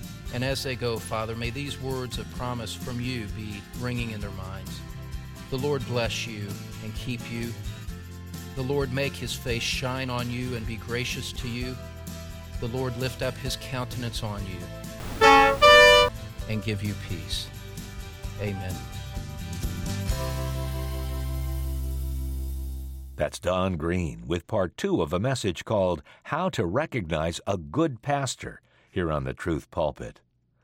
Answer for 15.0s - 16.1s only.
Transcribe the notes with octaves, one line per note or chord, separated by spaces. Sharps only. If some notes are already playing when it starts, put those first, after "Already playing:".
C#4 A4
B4 D5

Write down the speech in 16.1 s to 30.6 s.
and give you peace. Amen. That's Don Green with part two of a message called How to Recognize a Good Pastor here on the Truth Pulpit.